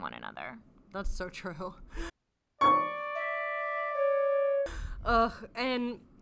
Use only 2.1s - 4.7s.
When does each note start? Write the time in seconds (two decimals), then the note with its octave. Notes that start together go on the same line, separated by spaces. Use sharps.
2.61 D5 C#6
3.15 E5
3.94 C#5